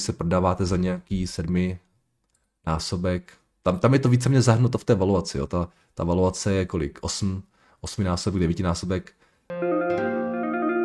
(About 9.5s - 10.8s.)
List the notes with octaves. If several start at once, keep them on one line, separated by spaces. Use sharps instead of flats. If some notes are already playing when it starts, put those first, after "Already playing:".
Already playing: F3
F4
D#4
F4
C4
A#3 G4
F4
D#4
F4
D#4
F4